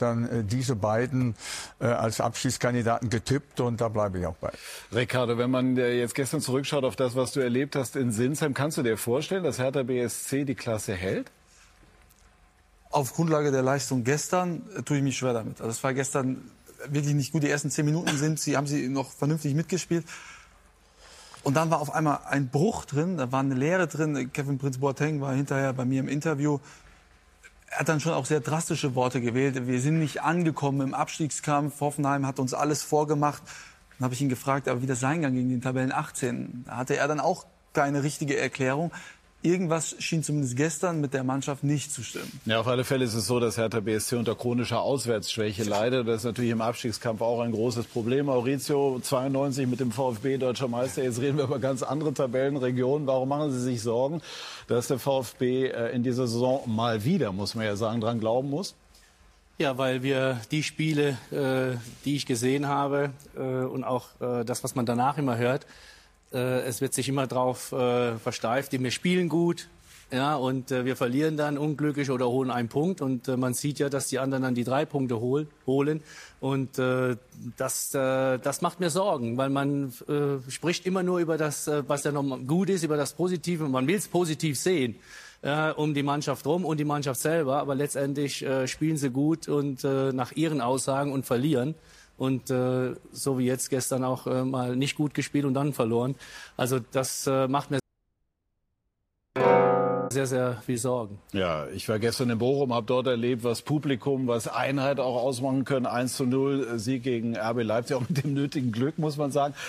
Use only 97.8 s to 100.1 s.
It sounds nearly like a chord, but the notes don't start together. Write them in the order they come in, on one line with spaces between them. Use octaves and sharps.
C3 B3 F#3 C#4